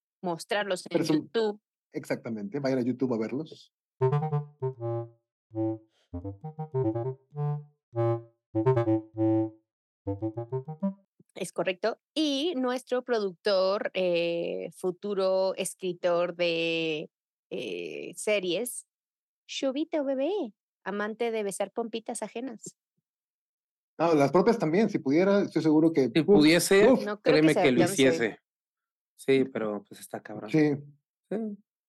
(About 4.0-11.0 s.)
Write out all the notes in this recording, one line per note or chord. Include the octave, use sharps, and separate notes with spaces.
C3
D3
D#3
D3
C3
A#2
A2
F2
G2
D#3
D#3
C3
A2
A#2
C3
D3
A#2
A2
C3
A#2
A2
A2
G2
A2
A#2
C3
D#3
G3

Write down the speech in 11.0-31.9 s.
es correcto. Y nuestro productor, eh, futuro escritor de eh, series, Chubito Bebé, amante de besar pompitas ajenas. Ah, las propias también, si pudiera, estoy seguro que. Si uf, pudiese, uf, No créeme que que, lo hiciese. Sí, pero pues está cabrón. sí. Sí.